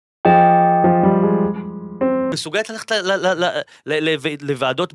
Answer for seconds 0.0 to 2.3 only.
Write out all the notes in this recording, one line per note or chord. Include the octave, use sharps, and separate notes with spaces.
F3 G#4 D#5 G5
F3
G3
G#3
C4